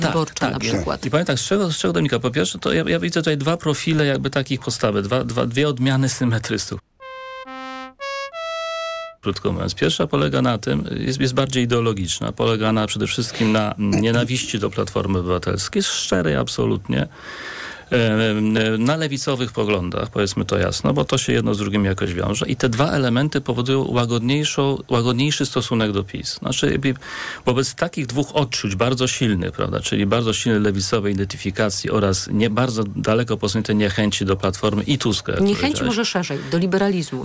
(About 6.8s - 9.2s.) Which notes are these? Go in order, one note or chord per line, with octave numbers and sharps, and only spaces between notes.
C5
C4
C#5
E5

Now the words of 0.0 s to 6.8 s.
tak, wyborcza tak, na przykład. I pamiętam, z czego, z czego Dominika? Po pierwsze, to ja, ja, widzę tutaj dwa profile jakby takich postawy, dwa, dwa, dwie odmiany symetrystów,